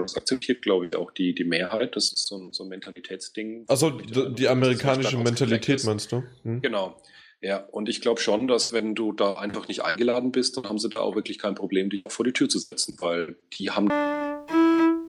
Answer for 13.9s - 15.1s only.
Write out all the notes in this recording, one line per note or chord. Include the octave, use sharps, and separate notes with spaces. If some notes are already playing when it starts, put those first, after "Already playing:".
Already playing: D4
E4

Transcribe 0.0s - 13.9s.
Und das akzeptiert, glaube ich, auch die, die Mehrheit. Das ist so ein, so ein Mentalitätsding. Also die, die amerikanische Mentalität meinst du? Hm? Genau. Ja, und ich glaube schon, dass wenn du da einfach nicht eingeladen bist, dann haben sie da auch wirklich kein Problem, dich vor die Tür zu setzen, weil die haben